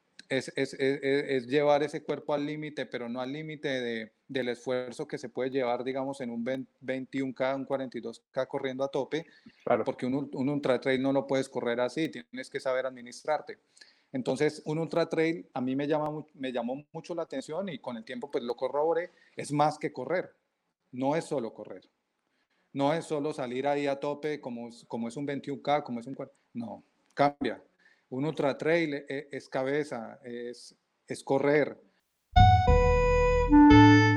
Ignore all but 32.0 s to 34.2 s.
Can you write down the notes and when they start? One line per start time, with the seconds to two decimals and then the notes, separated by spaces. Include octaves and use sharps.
32.36 F2 G#2 F#5
32.68 E1 D#2 B4
33.50 D4
33.71 A2 A3 A4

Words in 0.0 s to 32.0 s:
es, es, es, es, llevar ese cuerpo al límite, pero no al límite de, del esfuerzo que se puede llevar, digamos, en un 21K, un 42K corriendo a tope, porque un, un, ultra trail no lo puedes correr así, tienes que saber administrarte. Entonces, un ultra trail a mí me, llama, me llamó mucho la atención y con el tiempo pues lo corroboré, es más que correr, no es solo correr. No es solo salir ahí a tope como, como es un 21K, como es un... No, cambia un ultra trail e, es, cabeza, es, es correr,